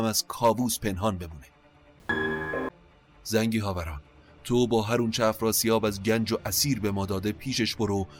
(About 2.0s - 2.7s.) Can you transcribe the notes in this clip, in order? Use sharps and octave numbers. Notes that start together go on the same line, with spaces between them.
D#2 G#6
C4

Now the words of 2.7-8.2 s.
زنگی هاوران تو با هر اون چه افراسیاب از گنج و اسیر به ما داده پیشش برو